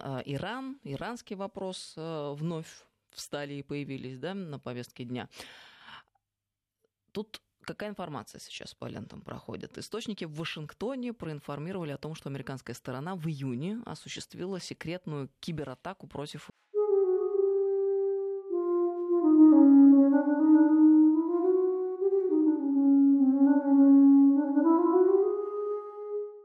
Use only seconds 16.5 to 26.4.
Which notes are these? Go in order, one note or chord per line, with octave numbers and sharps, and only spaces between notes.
G#4
G4
F#4
G#4
G4
F4
F4
D#4
D#4
C#4
C#4
D4
D4
D#4
D4
D#4
E4
F4
F#4
G4
G4
F#4
D#4
D4
C#4
C#4
C4
C#4
D4
C#4
C#4
D4
C#4
D4
E4
F4
F#4
G4
G#4